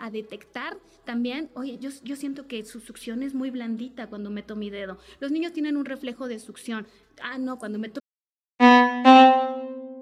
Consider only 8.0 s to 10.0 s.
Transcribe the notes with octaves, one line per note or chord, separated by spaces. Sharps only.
B3
C4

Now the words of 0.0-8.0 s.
a detectar también, oye, yo, yo siento que su succión es muy blandita cuando meto mi dedo. Los niños tienen un reflejo de succión. Ah, no, cuando meto